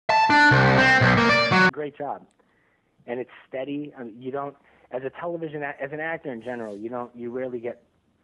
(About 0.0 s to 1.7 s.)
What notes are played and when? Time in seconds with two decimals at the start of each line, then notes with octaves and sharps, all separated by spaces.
0.10 A5
0.30 D4
0.51 C2
0.78 C4
1.01 B1
1.17 A#3
1.29 D5
1.52 F#3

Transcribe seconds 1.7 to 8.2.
great job, and it's steady. I mean, you don't, as a television, as an actor in general, you don't, you rarely get